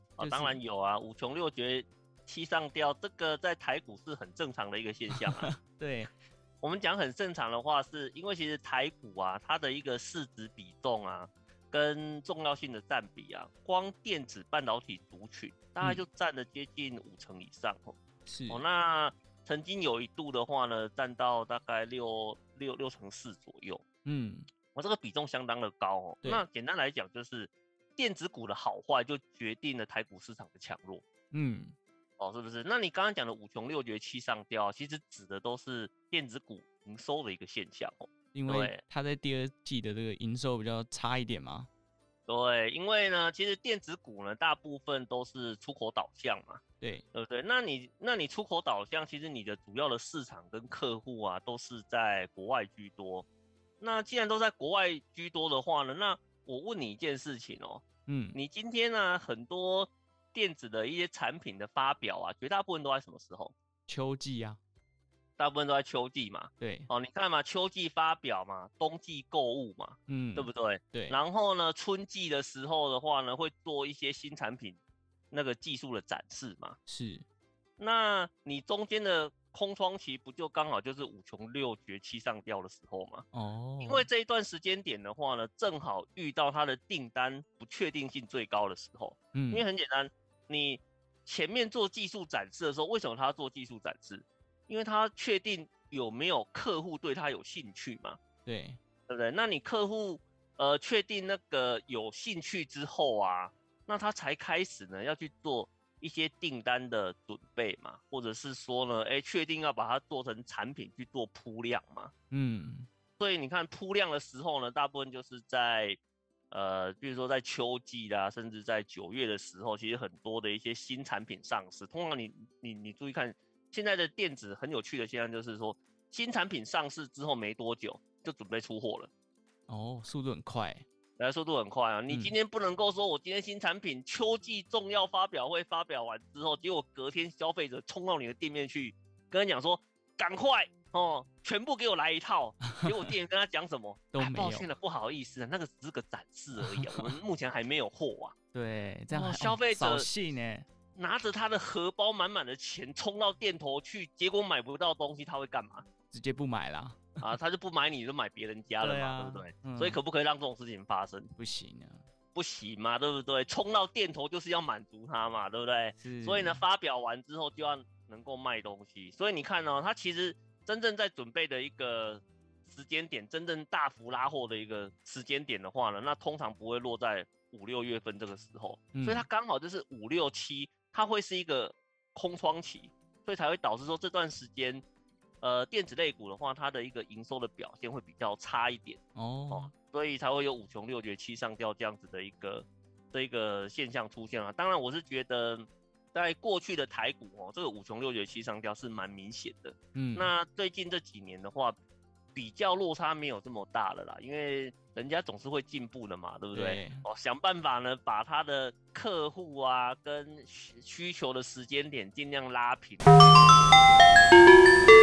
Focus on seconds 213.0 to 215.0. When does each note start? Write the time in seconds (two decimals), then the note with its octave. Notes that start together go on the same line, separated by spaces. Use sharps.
213.07 D#3
213.20 D6
213.35 C6
213.49 E6
213.72 G5
214.00 F5
214.16 G#6
214.32 F4
214.47 F#4
214.66 A6
214.88 A4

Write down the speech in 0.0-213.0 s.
啊、就是哦，当然有啊，五穷六绝七上吊，这个在台股是很正常的一个现象啊。对，我们讲很正常的话，是因为其实台股啊，它的一个市值比重啊，跟重要性的占比啊，光电子半导体族群大概就占了接近五成以上哦。是哦，那曾经有一度的话呢，占到大概六六六成四左右。嗯，我这个比重相当的高哦。那简单来讲，就是电子股的好坏就决定了台股市场的强弱。嗯，哦，是不是？那你刚刚讲的五穷六绝七上吊，其实指的都是电子股营收的一个现象哦。因为它在第二季的这个营收比较差一点嘛。对，因为呢，其实电子股呢，大部分都是出口导向嘛。对，对不对？那你那你出口导向，其实你的主要的市场跟客户啊，都是在国外居多。那既然都在国外居多的话呢，那我问你一件事情哦，嗯，你今天呢、啊，很多电子的一些产品的发表啊，绝大部分都在什么时候？秋季啊，大部分都在秋季嘛。对，哦，你看嘛，秋季发表嘛，冬季购物嘛，嗯，对不对？对。然后呢，春季的时候的话呢，会做一些新产品。那个技术的展示嘛，是，那你中间的空窗期不就刚好就是五穷六绝七上吊的时候吗？哦，因为这一段时间点的话呢，正好遇到它的订单不确定性最高的时候。嗯，因为很简单，你前面做技术展示的时候，为什么他要做技术展示？因为他确定有没有客户对他有兴趣嘛？对，对不对？那你客户呃确定那个有兴趣之后啊。那他才开始呢，要去做一些订单的准备嘛，或者是说呢，哎，确定要把它做成产品去做铺量嘛。嗯，所以你看铺量的时候呢，大部分就是在，呃，比如说在秋季啦，甚至在九月的时候，其实很多的一些新产品上市。通常你你你注意看，现在的电子很有趣的现象就是说，新产品上市之后没多久就准备出货了。哦，速度很快。来，速度很快啊！你今天不能够说，我今天新产品秋季重要发表会发表完之后，结果隔天消费者冲到你的店面去，跟他讲说，赶快哦，全部给我来一套。结果店员跟他讲什么？都没有。抱歉了，不好意思，啊那个只是个展示而已啊， 我们目前还没有货啊。对，这样、哦、消费者信呢，拿着他的荷包满满的钱冲到店头去，结果买不到东西，他会干嘛？直接不买了。啊，他就不买你，就买别人家了嘛，对，不对？嗯、所以可不可以让这种事情发生？不行啊，不行嘛，对不对？冲到店头就是要满足他嘛，对不对？所以呢，发表完之后就要能够卖东西。所以你看哦，他其实真正在准备的一个时间点，真正大幅拉货的一个时间点的话呢，那通常不会落在五六月份这个时候。嗯、所以它刚好就是五六七，它会是一个空窗期，所以才会导致说这段时间。呃，电子类股的话，它的一个营收的表现会比较差一点哦，哦，所以才会有五穷六绝七上吊这样子的一个这一个现象出现啊。当然，我是觉得在过去的台股哦，这个五穷六绝七上吊是蛮明显的。嗯，那最近这几年的话，比较落差没有这么大了啦，因为人家总是会进步的嘛，对不对？对哦，想办法呢，把他的客户啊跟需求的时间点尽量拉平。